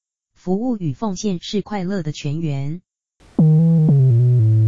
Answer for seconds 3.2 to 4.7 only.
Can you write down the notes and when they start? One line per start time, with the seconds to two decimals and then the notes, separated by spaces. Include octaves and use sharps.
3.39 D#3
3.59 E3
3.78 D#3
3.89 C#3
3.99 C3
4.11 A#2
4.19 B2
4.39 A2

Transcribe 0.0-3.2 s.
服务与奉献是快乐的泉源。